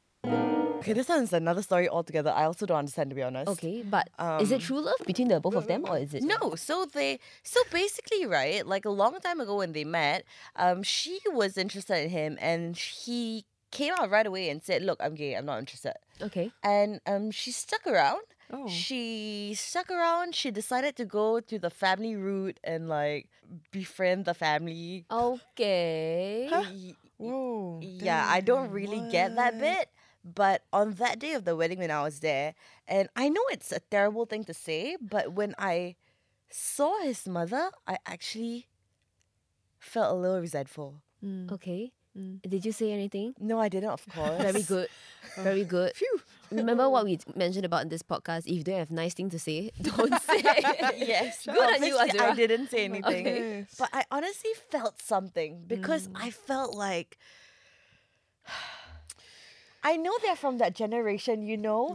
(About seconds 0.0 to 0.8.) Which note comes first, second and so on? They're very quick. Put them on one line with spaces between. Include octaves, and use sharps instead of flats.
B3 F5 D#4 A#4 D4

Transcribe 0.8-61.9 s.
okay, this one's another story altogether. I also don't understand, to be honest. Okay, but is it true love between the both of them, or is it No, so they so basically, right? Like a long time ago when they met, um, she was interested in him, and he came out right away and said, "Look, I'm gay. I'm not interested." Okay. And um, she stuck around. Oh. She stuck around. She decided to go to the family route and like befriend the family. Okay. Y- Whoa. yeah, I don't really get that bit. But on that day of the wedding, when I was there, and I know it's a terrible thing to say, but when I saw his mother, I actually felt a little resentful. Mm. Okay. Mm. Did you say anything? No, I didn't, of course. Very good. Very good. Phew. Remember what we mentioned about in this podcast? If you don't have nice thing to say, don't say. yes, Good on you, obviously I didn't say anything. Okay. But I honestly felt something because Mm. I felt like I know they're from that generation, you know.